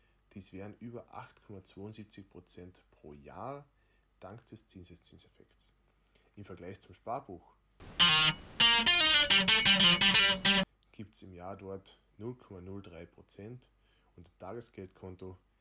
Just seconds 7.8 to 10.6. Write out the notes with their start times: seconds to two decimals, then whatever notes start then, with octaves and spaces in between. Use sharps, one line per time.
8.01 F3
8.09 D#3
8.61 A#3
8.87 F4
9.00 D#4
9.14 D4
9.31 G3
9.49 A3
9.66 G3
9.80 G3
9.84 F3
10.02 G3
10.15 A3
10.19 G3
10.46 G3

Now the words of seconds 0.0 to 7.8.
Dies wären über 8,72% pro Jahr dank des Zinseszinseffekts. Im Vergleich zum Sparbuch